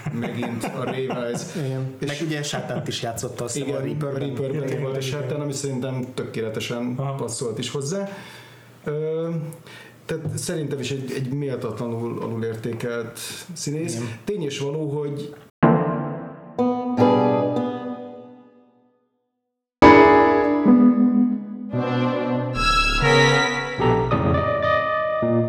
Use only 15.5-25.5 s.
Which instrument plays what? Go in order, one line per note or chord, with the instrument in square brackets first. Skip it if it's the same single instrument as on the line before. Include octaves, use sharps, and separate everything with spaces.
[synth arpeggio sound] D3 E3 F3 A#3 C4
[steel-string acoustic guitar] B3
B2 G3 D4 G#4 B4
B3
[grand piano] D4 E4 G#4 A#4 B5 C#7
[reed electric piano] G#3 B3
[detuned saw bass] B2 [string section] C4 D4
[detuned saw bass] D1 [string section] E6 F6 G#6
[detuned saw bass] C#3 [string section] B3 B6 [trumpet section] C#4 G#4 A#4
[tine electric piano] A#1 B2 G4 A4 A#5
F2 A2 C#3 D5 D#6
D5 D#5
D#5 D6 A6
A#2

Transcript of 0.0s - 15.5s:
megint a Ray Wise. Igen. És Meg ugye sátánt is játszott azt igen, a Reaperben. Reaperben Igen, volt a sátán, ami szerintem tökéletesen Aha. passzolt is hozzá. Ö, tehát szerintem is egy, egy méltatlanul alulértékelt színész. Igen. Tény és való, hogy